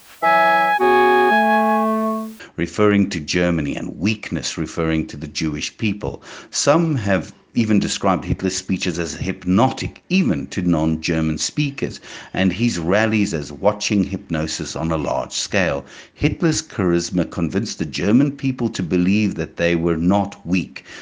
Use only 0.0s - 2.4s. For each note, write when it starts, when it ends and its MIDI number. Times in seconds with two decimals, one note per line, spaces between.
0.23 0.69 52
0.23 0.69 54
0.23 0.69 76
0.23 0.77 80
0.80 1.29 49
0.80 1.29 59
0.80 1.29 66
0.80 1.83 80
1.31 2.34 57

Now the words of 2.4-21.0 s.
referring to Germany, and weakness, referring to the Jewish people. Some have even described Hitler's speeches as hypnotic, even to non German speakers, and his rallies as watching hypnosis on a large scale. Hitler's charisma convinced the German people to believe that they were not weak,